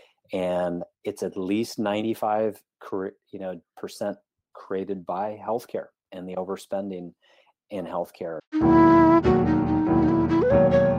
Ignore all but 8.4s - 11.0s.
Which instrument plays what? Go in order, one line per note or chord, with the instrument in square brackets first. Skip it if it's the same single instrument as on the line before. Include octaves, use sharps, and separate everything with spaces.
[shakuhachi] D#4
[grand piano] E1 D#2 D#3 F#3 [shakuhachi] E4
[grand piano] E1 D#2 D#3 F#3 [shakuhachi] F#4
[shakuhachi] D#4
D#4
[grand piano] E1 D#2 D#3 F#3 [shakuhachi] E4
[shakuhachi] D#4
E4
E4
B4
[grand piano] E1 D#2 D#3 F#3 [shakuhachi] C#5
[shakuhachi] C#5